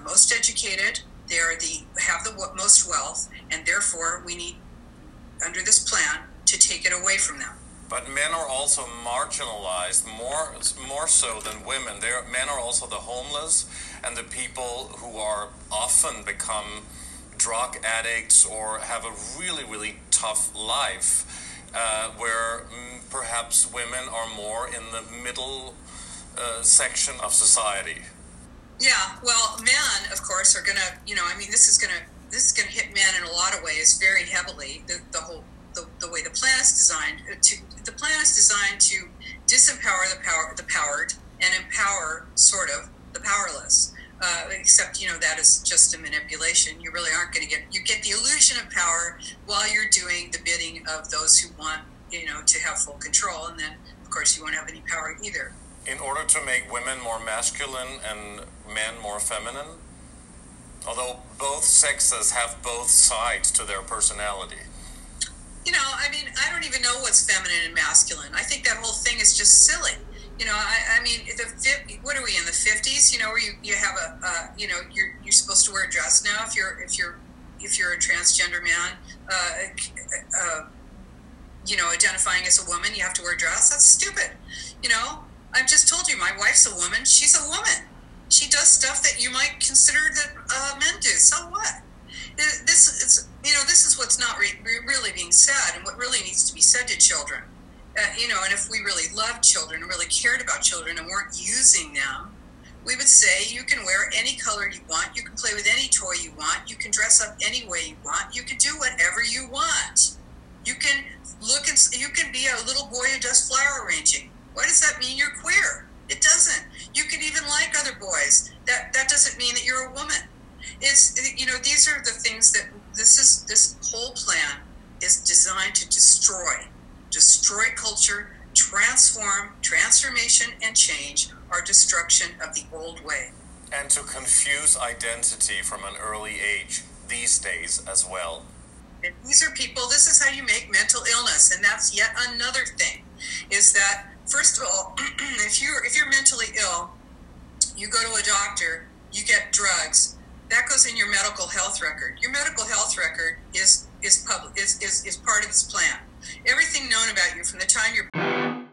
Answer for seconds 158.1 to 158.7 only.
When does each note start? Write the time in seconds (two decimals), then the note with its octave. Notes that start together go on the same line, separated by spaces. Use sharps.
158.15 D#3
158.18 F4
158.21 G4
158.24 B3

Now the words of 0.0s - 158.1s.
most educated. They are the have the most wealth, and therefore we need under this plan to take it away from them. But men are also marginalized more more so than women. They're, men are also the homeless and the people who are often become drug addicts or have a really really tough life, uh, where mm, perhaps women are more in the middle uh, section of society. Yeah, well, men, of course, are gonna. You know, I mean, this is gonna this is going to hit men in a lot of ways very heavily. The, the whole the, the way the plan is designed uh, to the plan is designed to disempower the power the powered and empower sort of the powerless. Uh, except you know that is just a manipulation. You really aren't going to get you get the illusion of power while you're doing the bidding of those who want you know to have full control, and then of course you won't have any power either. In order to make women more masculine and men more feminine, Although both sexes have both sides to their personality. You know, I mean, I don't even know what's feminine and masculine. I think that whole thing is just silly. You know, I, I mean, the what are we in the fifties? You know, where you, you have a, uh, you know, you're you're supposed to wear a dress now if you're if you're if you're a transgender man, uh, uh, you know, identifying as a woman, you have to wear a dress. That's stupid. You know, I've just told you, my wife's a woman. She's a woman she does stuff that you might consider that uh, men do. So what? This is, you know, this is what's not re- really being said, and what really needs to be said to children. Uh, you know, and if we really loved children and really cared about children and weren't using them, we would say you can wear any color you want, you can play with any toy you want, you can dress up any way you want, you can do whatever you want. You can look and you can be a little boy who does flower arranging. What does that mean? You're queer. It doesn't. You can even like other boys. That that doesn't mean that you're a woman. It's you know these are the things that this is this whole plan is designed to destroy, destroy culture, transform, transformation, and change our destruction of the old way. And to confuse identity from an early age these days as well. And these are people. This is how you make mental illness, and that's yet another thing. Is that first of all, if you're if you're mentally ill, you go to a doctor, you get drugs. That goes in your medical health record. Your medical health record is is public is, is, is part of this plan. Everything known about you from the time you're